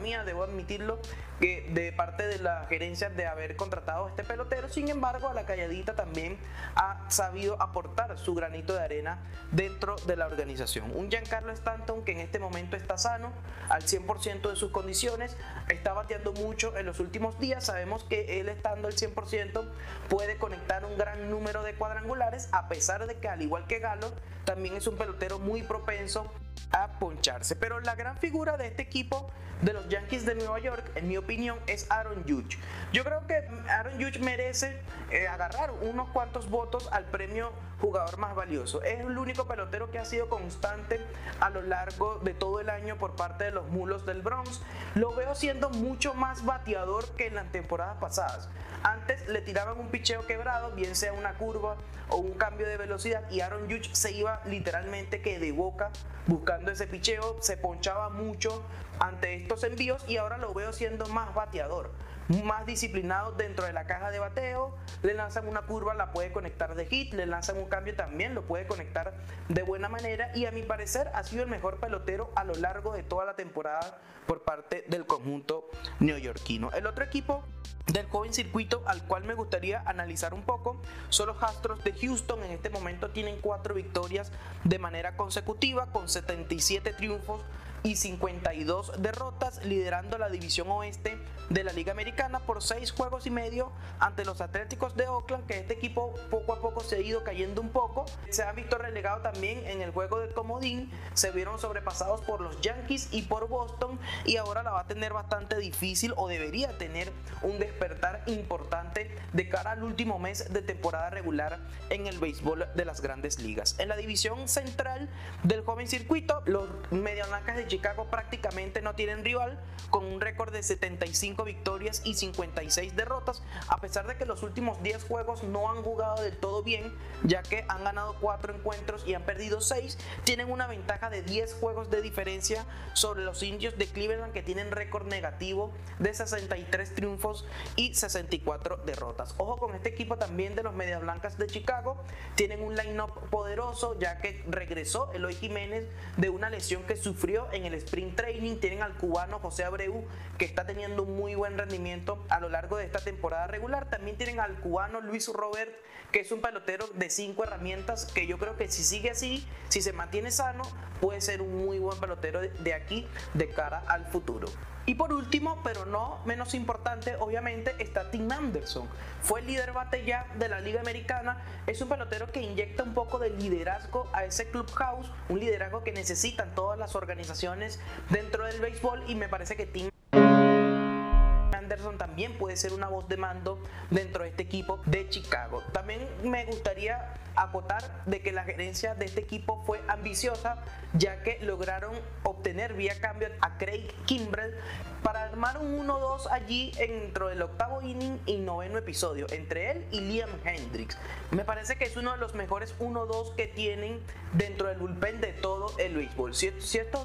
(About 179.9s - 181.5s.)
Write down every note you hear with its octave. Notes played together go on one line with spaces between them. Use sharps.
C#3 G#3
D#1